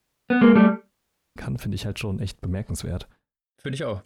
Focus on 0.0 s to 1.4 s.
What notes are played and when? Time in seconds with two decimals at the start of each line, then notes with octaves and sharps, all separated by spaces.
0.30 B3
0.41 G#3 A#3
0.55 G3 A3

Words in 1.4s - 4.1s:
kann, finde ich halt schon echt bemerkenswert. Finde ich auch.